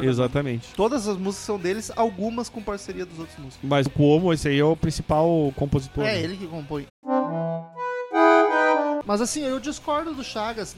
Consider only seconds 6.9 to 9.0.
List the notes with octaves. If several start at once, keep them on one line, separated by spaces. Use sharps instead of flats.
C4 D4
E3
B4
E4 G#4 F#5 G5
D#4 B4 G5
D4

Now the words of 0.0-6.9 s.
da Exatamente. Todas as músicas são deles, algumas com parceria dos outros músicos. Mas o Cuomo, esse aí é o principal compositor. É né? ele que compõe.